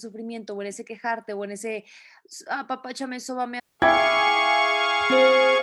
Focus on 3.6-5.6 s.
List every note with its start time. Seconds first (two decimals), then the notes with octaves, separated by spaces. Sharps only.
3.82 E4 G#4 F5 G5 G#5 C#6 D6 G#6
5.10 C4 C5